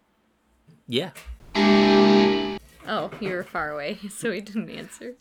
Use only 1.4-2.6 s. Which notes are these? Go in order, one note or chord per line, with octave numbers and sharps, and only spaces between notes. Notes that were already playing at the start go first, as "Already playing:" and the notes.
G#3 A#3 D4 E4 G4